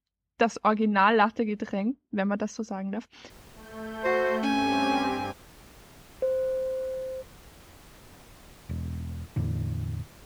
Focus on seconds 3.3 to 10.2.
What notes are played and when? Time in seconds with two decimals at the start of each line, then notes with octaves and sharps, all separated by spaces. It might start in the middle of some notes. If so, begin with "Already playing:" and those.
3.53 A3 G6
4.04 F#4 C5
4.43 G2 C4 C#4 G4 G#5
6.22 C5
8.69 E1
9.36 E2 A2 D3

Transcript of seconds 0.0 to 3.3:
das Original Latte Getränk, wenn man das so sagen darf.